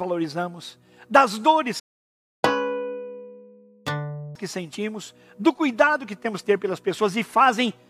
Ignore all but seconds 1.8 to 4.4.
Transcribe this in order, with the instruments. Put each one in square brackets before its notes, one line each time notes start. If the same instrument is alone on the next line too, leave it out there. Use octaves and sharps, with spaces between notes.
[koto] G#3 C#4 [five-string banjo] B4
[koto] D3 D4